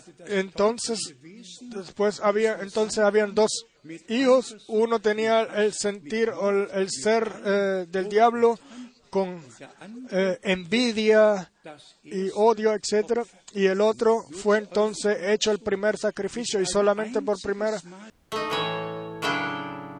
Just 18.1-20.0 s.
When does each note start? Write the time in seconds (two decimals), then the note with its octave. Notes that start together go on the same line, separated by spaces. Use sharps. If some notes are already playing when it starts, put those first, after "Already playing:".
18.32 A3 D#4
18.50 A2 E3 C#5
19.22 C#3 F#3 D4 E4 G5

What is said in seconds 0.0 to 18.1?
entonces después había entonces habían dos hijos. Uno tenía el sentir o el, ser eh, del diablo con eh, envidia y odio etcétera. Y el otro fue entonces hecho el primer sacrificio y solamente por primera